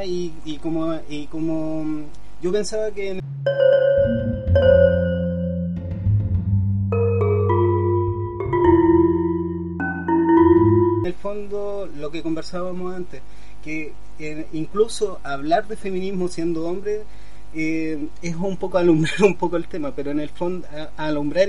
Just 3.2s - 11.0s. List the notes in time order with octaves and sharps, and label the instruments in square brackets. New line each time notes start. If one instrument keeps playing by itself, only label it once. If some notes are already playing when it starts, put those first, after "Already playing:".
Already playing: [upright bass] C#3
[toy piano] C#5
C5
C#5
[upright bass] G#2
A#2
G#2
G2
F2
[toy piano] C#5
C5
[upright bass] F2
G2
G#2
F2
G2
[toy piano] A#4
G#4
F4
[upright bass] G#2
[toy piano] G4
[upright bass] C3
[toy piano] F4
[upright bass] F2 [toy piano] E4
[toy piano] C#4
E4
E4
[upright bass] F2 [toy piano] F4
[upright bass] G#2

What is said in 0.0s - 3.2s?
y, y como y como yo pensaba que en